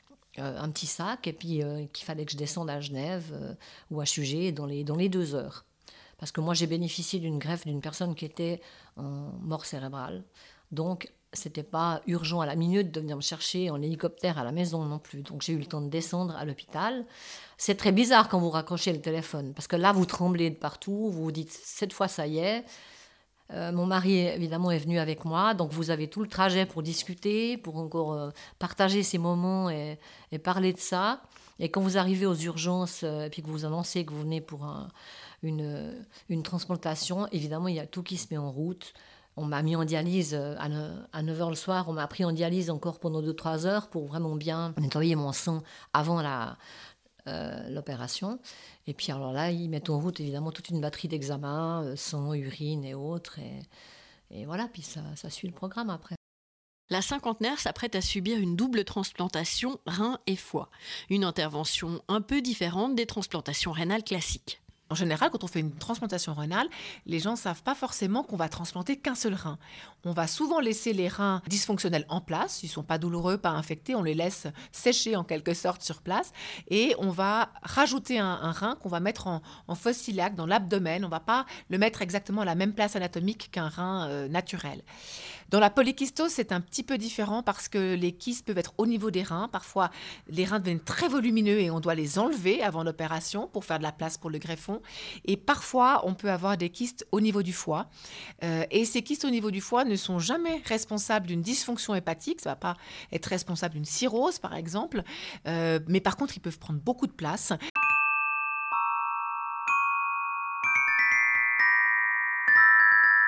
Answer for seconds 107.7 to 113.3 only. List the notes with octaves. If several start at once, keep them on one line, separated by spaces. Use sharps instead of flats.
A5 D6 G6 E7
D#7
E7
A#5 C#6 E6
C#6 F6 D#7
B5 D#6 G6 D7
C#7
A6
B6
C7
B6
B5 D6 G6 A#6
A6
B5 E6 G6 A#6
G#6
G#6
A6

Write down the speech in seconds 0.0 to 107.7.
euh, un petit sac et puis euh, qu'il fallait que je descende à Genève euh, ou à Chugé dans les deux heures. Parce que moi, j'ai bénéficié d'une greffe d'une personne qui était en mort cérébrale. Donc, c'était pas urgent à la minute de venir me chercher en hélicoptère à la maison non plus. Donc, j'ai eu le temps de descendre à l'hôpital. C'est très bizarre quand vous raccrochez le téléphone. Parce que là, vous tremblez de partout. Vous vous dites, cette fois, ça y est. Euh, mon mari, évidemment, est venu avec moi, donc vous avez tout le trajet pour discuter, pour encore euh, partager ces moments et, parler de ça. Et quand vous arrivez aux urgences euh, et puis que vous annoncez que vous venez pour une, une, transplantation, évidemment, il y a tout qui se met en route. On m'a mis en dialyse à, 9h le soir, on m'a pris en dialyse encore pendant 2-3 heures pour vraiment bien nettoyer mon sang avant la, euh, l'opération. Et puis alors là, ils mettent en route évidemment toute une batterie d'examens, euh, sang, urine et autres. Et, voilà, puis ça, ça suit le programme après. La cinquantenaire s'apprête à subir une double transplantation rein et foie, une intervention un peu différente des transplantations rénales classiques. En général, quand on fait une transplantation rénale, les gens ne savent pas forcément qu'on va transplanter qu'un seul rein. On va souvent laisser les reins dysfonctionnels en place, ils ne sont pas douloureux, pas infectés, on les laisse sécher en quelque sorte sur place, et on va rajouter un, rein qu'on va mettre en, en fossilac dans l'abdomen. On ne va pas le mettre exactement à la même place anatomique qu'un rein euh, naturel. Dans la polykystose, c'est un petit peu différent parce que les kystes peuvent être au niveau des reins. Parfois, les reins deviennent très volumineux et on doit les enlever avant l'opération pour faire de la place pour le greffon. Et parfois, on peut avoir des kystes au niveau du foie. Euh, et ces kystes au niveau du foie ne sont jamais responsables d'une dysfonction hépatique. Ça ne va pas être responsable d'une cirrhose, par exemple. Euh, mais par contre, ils peuvent prendre beaucoup de place